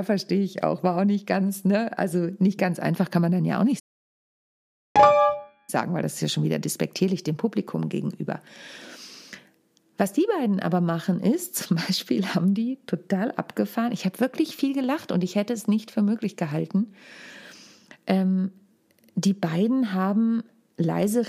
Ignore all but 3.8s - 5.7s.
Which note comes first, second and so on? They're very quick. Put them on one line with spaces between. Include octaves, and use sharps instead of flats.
G#5 D5 D6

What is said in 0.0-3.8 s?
verstehe ich auch. War auch nicht ganz, ne? Also nicht ganz einfach kann man dann ja auch nicht